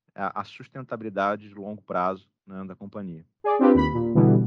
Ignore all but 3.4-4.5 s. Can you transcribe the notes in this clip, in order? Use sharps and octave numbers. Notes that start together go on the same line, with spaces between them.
G#4 D5
C4 D4 F4 G4 B4
D#2 B5
A#2
B2 D3 E3 G3 B3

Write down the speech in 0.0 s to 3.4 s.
a, sustentabilidade de longo prazo né, da companhia.